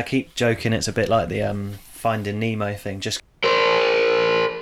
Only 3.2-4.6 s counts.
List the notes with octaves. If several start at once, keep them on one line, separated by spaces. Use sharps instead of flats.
A#4 C5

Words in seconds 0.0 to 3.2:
keep joking. It's a bit like the um, Finding Nemo thing. Just